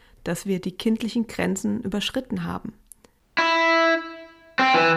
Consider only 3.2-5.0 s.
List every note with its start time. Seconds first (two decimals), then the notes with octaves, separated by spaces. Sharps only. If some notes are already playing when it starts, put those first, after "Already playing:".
3.38 E4
4.59 C4
4.74 E3